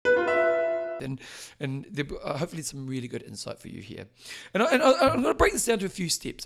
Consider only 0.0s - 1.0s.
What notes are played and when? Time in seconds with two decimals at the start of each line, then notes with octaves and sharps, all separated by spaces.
0.05 B4
0.16 F4
0.27 E5